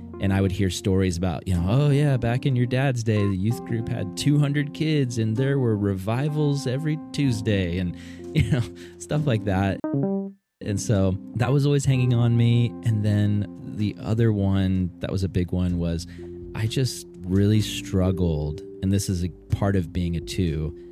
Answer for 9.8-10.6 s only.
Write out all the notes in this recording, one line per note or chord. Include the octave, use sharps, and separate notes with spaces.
D#4
C#3
G3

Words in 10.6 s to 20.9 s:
And so that was always hanging on me. And then the other one that was a big one was I just really struggled, and this is a part of being a two,